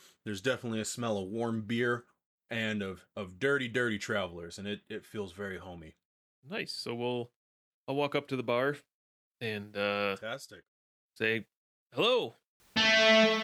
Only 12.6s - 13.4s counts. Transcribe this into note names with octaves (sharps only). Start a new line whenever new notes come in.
A3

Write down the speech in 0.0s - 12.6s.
There's definitely a smell of warm beer and of of dirty, dirty travelers, and it it feels very homey. Nice. So we'll I'll walk up to the bar and uh Fantastic. say hello.